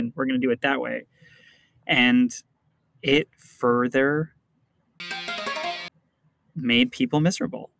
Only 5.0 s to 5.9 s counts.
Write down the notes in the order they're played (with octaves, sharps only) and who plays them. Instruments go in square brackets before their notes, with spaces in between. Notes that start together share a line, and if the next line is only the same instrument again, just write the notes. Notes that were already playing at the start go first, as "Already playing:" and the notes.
Already playing: [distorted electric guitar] F3
[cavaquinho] G5
[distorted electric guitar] G#3 [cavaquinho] F5
[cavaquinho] D#5
[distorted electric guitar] G3 [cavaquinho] C#5
[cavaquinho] D#4
[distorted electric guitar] F3 [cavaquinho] F4